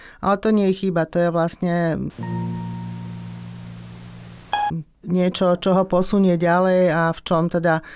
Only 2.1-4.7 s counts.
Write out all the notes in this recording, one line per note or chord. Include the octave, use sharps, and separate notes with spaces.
A#2 F3 A#5
G#5 A5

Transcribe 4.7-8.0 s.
niečo, čo ho posunie ďalej a v čom teda